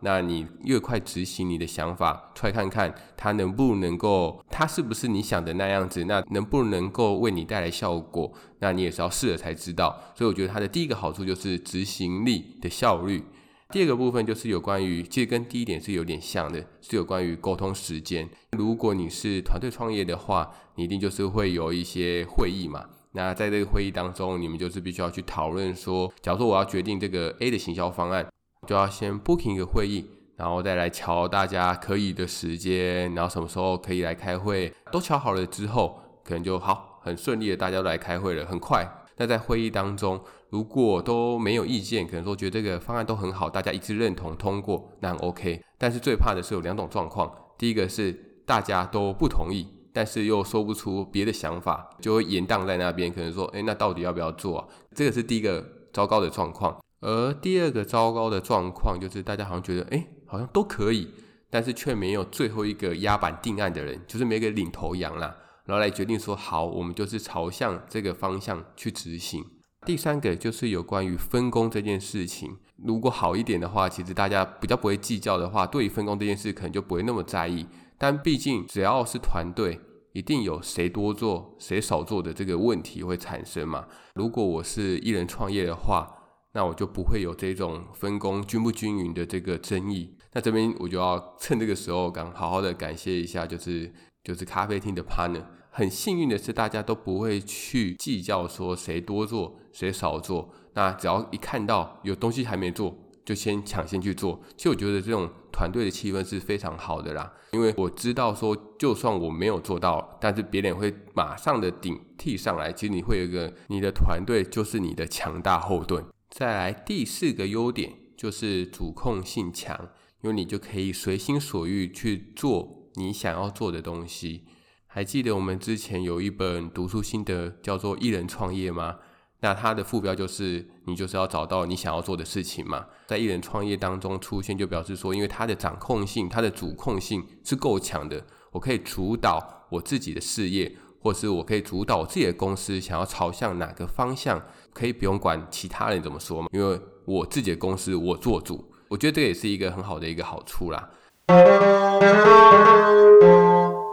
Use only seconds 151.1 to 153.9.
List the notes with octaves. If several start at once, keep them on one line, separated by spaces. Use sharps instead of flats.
F3
G3
G3
G3
G#3
A3
G3
G#3
A3
G#3
F3